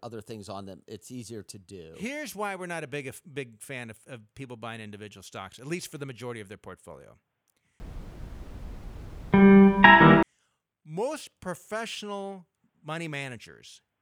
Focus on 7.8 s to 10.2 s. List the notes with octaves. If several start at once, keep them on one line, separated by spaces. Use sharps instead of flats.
G3
E4 G#5 A#5
D#3 E3 G3 A#3 E4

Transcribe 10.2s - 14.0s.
Most professional money managers,